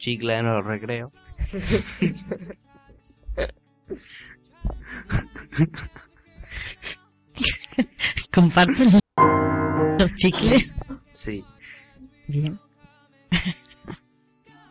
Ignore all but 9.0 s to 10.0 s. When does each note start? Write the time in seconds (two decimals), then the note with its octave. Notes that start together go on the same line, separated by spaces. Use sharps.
9.18 G#1 F#2 D#3 C6
9.77 D#3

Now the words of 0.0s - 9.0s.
chicles en los recreos ¿Comparten